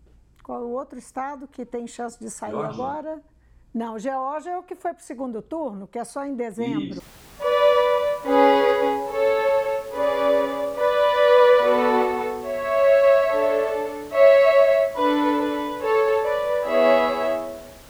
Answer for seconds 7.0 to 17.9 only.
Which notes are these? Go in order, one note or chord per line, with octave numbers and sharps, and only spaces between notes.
B4 D5
C#4 G#4 B4
A4 C#5
C#4 G#4 B4 D5
B4 D5
B3 F#4 A4
C#5 E5
D4 A4
C#5 E5
D4 A4 B4
B4
A4 C#5
B4 D5
B3 E4 G#4 C#5 E5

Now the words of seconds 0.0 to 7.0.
qual é o outro estado que tem chance de sair Georgia. agora? Não, Geórgia é o que foi para o segundo turno, que é só em dezembro,